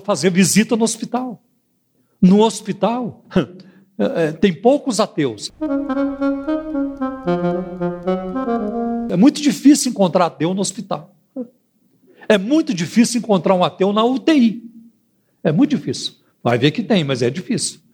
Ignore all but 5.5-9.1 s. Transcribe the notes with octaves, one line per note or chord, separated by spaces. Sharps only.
D#4
C#4
C4
C#4
C#4
D#4
C#4
C4
F3
F3
F#3
F3
F#3
C4
A#3
G#3
A#3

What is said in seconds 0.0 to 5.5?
fazer visita no hospital. No hospital, é, é, tem poucos ateus.